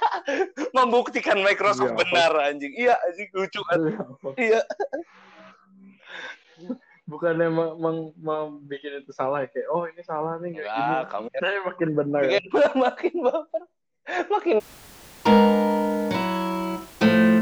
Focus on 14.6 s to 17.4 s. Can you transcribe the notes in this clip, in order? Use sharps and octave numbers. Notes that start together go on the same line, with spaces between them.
G#3 B3 D4 A#4 A#5
F#3 E4
A2 F3 A3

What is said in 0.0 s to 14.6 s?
membuktikan Microsoft Iya, apa? benar anjing. Iya anjing lucu banget. Iya. Bukannya mau, mau, mau bikin itu salah ya? kayak oh ini salah nih gini. kamu Saya makin benar. makin, makin baper. Makin